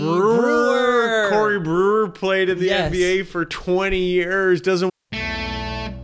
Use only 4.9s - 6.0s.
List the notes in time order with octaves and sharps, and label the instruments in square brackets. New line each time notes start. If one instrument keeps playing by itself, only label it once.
[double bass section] B1 E2 [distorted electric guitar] A3